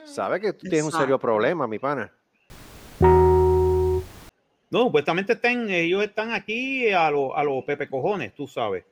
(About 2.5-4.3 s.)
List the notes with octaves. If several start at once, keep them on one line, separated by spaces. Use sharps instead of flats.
E2 F#4 A#5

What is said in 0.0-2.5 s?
Sabe que tú tienes un serio problema, mi pana.